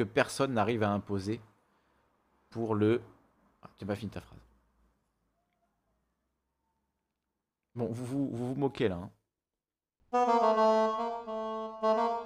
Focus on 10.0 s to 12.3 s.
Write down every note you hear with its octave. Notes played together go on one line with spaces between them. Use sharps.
B3
A#3
A3
A3
A#3
A3
A3
A#3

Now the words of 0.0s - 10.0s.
personne n'arrive à imposer pour le Ah, tu pas fini ta phrase. Bon, vous vous, vous, moquez là. Hein.